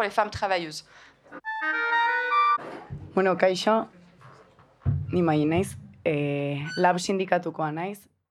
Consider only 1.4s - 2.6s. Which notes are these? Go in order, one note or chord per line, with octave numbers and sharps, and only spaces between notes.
A5
D#4
A#4
A#5
B4
D6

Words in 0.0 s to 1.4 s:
les femmes travailleuses.